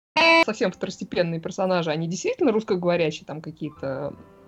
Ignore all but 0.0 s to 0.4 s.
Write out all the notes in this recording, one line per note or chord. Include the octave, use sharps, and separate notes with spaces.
D#4
E4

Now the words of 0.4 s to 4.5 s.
совсем второстепенные персонажи, они действительно русскоговорящие, там какие-то